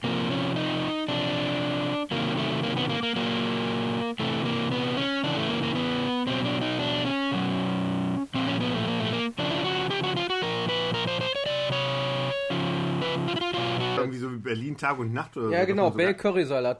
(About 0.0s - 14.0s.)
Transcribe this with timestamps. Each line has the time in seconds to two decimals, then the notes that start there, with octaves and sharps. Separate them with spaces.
0.04 C3 F3 A#3
0.30 C#4
0.56 D#4
1.08 C3 F3 D4
2.11 C3 D#3 F#3 A#3
2.37 A3
2.63 A#3
2.77 B3
2.89 A#3
3.03 A#3
3.16 A#2 F#3 A#3
4.20 C3 E3 A3
4.45 A#3
4.72 B3
4.97 C#4
5.23 C#3 E3 D4
5.37 A3
5.49 A#3
5.63 A#3
5.75 B3
6.27 B2 F#3 C4
6.45 D4
6.61 D#4
6.79 D4
7.05 C#4
7.31 B2 F#3
8.34 A#2 F3 C4
8.47 C#4
8.61 B3
8.74 A3
8.87 A#3
9.00 A3
9.13 A#3
9.39 C#3 F3 D4
9.51 E4
9.58 F4
9.64 F#4
9.90 G4
10.04 F#4
10.16 F4
10.30 F#4
10.42 A#2 F3 A#4
10.69 B4
10.94 A#4
11.07 C5
11.21 C5
11.36 C#5
11.46 C3 D#3 F#3 D5
11.72 C#5
12.50 C#3 F3
13.02 B4
13.28 F4
13.36 E4
13.41 F4
13.54 B2 F#3 F4
13.80 F#4